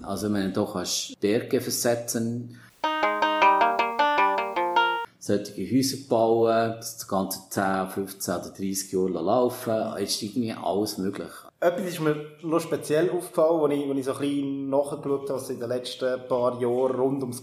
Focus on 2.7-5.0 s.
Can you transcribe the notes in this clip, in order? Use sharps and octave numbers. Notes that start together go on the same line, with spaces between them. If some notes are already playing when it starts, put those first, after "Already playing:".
D#4
G#3
D#4
G3
A#3
A#3
D4
G3
A#3
F3
A#4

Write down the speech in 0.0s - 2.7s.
Also, wenn du da kannst Berge versetzen,